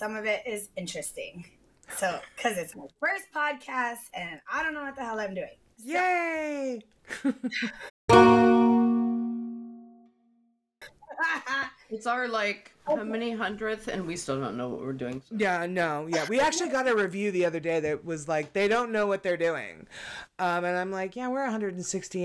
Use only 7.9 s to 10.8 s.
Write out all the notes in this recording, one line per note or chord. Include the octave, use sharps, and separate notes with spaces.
A#3 F#4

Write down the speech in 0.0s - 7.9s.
some of it is interesting. So, because it's my first podcast and I don't know what the hell I'm doing. Yay!